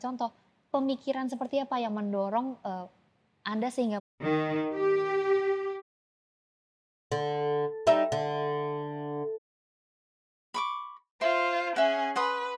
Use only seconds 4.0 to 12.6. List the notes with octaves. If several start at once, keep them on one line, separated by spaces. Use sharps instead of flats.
D#3
G4
D3
G3 D#4 E5
D3
B5 C#6 D6
F4 C5 E5 C6
C#4 G#4 E5 F#5
B4 F#5 C6 D#6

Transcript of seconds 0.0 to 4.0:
contoh pemikiran seperti apa yang mendorong uh, Anda sehingga